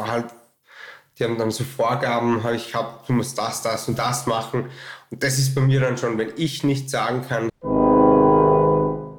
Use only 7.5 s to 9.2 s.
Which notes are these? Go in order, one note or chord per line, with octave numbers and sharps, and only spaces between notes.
G#1 C3 D#3 G#3 B3 B4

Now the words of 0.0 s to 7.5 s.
war halt die haben dann so Vorgaben, habe ich gehabt, du musst das, das und das machen. Und das ist bei mir dann schon, wenn ich nicht sagen kann,